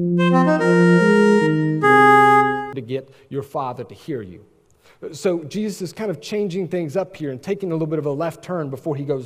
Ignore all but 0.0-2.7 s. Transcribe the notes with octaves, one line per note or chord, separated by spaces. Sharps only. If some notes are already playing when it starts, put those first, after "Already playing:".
Already playing: F3
C5
C4
D#4
F3 A#4
G#3
D#3
C3 G#4